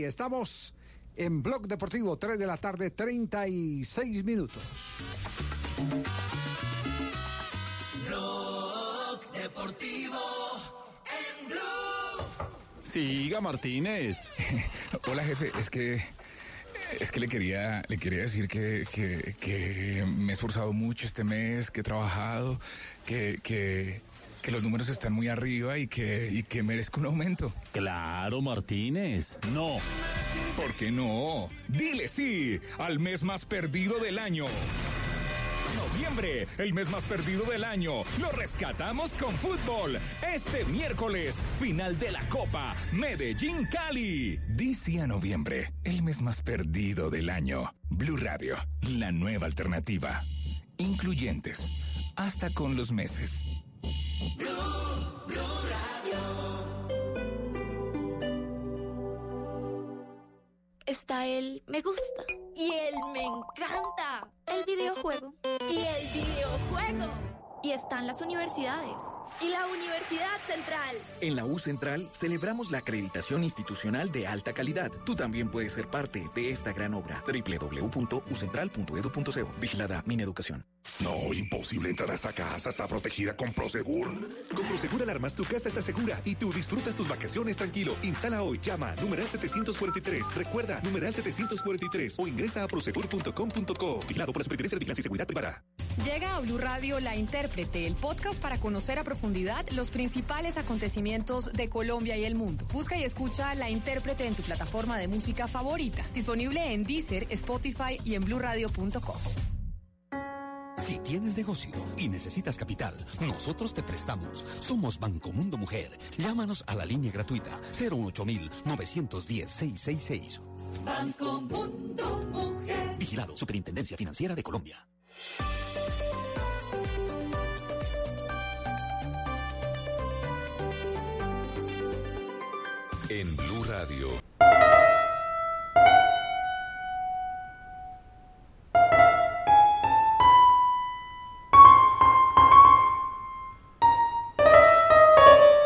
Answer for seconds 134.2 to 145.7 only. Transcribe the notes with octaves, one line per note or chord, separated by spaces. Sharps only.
F5
E5
D#5
E5
F5
F#5
F5
E5
F5
G#5
A5
B5
C#6
C6
C6
C6
C#6
C6
A#5
D5
D#5
E5
D#5
C#5
D5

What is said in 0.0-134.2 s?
Estamos en Blog Deportivo, 3 de la tarde, 36 minutos. Blog Deportivo en Blue. Siga Martínez. Hola jefe, es que es que le quería le quería decir que, que, que me he esforzado mucho este mes, que he trabajado, que, que, que los números están muy arriba y que, y que merezco un aumento. Claro, Martínez. No. ¿Por qué no? Dile sí al mes más perdido del año. Noviembre, el mes más perdido del año. Lo rescatamos con fútbol. Este miércoles, final de la Copa Medellín Cali. Dice a noviembre, el mes más perdido del año. Blue Radio, la nueva alternativa. Incluyentes, hasta con los meses. Está el me gusta. Y el me encanta. El videojuego. Y el videojuego. Y están las universidades. Y la Universidad Central. En la U Central celebramos la acreditación institucional de alta calidad. Tú también puedes ser parte de esta gran obra. www.ucentral.edu.co. Vigilada Mineducación. No, imposible entrar a esa casa. Está protegida con Prosegur. Con Prosegur Alarmas, tu casa está segura y tú disfrutas tus vacaciones tranquilo. Instala hoy, llama numeral 743. Recuerda, numeral 743 o ingresa a prosegur.com.co. Vigilado por la Superintendencia de Vigilancia y Seguridad Privada. Llega a Blue Radio La Intérprete, el podcast para conocer a profundidad los principales acontecimientos de Colombia y el mundo. Busca y escucha La Intérprete en tu plataforma de música favorita. Disponible en Deezer, Spotify y en bluradio.com. Si tienes negocio y necesitas capital, nosotros te prestamos. Somos Banco Mundo Mujer. Llámanos a la línea gratuita 018 910 666. Banco Mundo Mujer. Vigilado Superintendencia Financiera de Colombia. En Blue Radio,